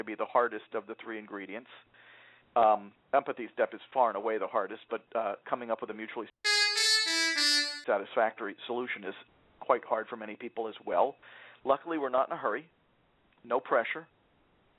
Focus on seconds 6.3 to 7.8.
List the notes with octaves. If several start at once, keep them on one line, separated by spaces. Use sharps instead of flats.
G#4
A4
E4
D4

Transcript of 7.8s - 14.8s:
satisfactory solution is quite hard for many people as well. Luckily, we're not in a hurry. No pressure.